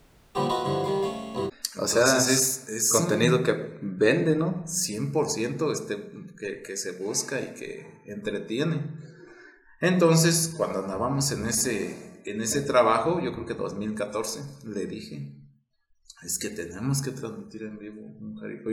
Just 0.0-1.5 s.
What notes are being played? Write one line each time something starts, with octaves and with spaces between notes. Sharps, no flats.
A#2 D3 F3 G3 B3 G4
F4 F#4 A4 B4 D#5
G2 D3 E3 F3
D#3 G3 F5
A3 C#4 F5
B1 G2 E3